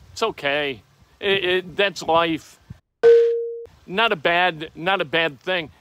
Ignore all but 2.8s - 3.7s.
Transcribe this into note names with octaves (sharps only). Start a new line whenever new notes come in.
A#4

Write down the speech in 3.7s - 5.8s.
not a bad not a bad thing.